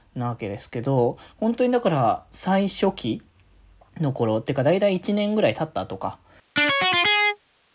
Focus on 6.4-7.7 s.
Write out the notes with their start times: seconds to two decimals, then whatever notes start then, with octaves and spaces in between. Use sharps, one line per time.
6.58 D4
6.69 C#5
6.81 F#4
6.93 F4
7.05 G#4